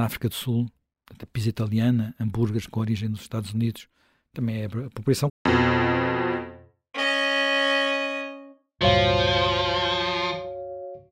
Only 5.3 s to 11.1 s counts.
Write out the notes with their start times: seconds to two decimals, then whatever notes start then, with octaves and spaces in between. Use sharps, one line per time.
5.45 F2 B2
6.94 C#4 D#5
8.81 C#2 G2 A#2 F3 F#4 C#5 F5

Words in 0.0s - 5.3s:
África do Sul, pizza italiana, hambúrgueres com origem nos Estados Unidos, também é apropriação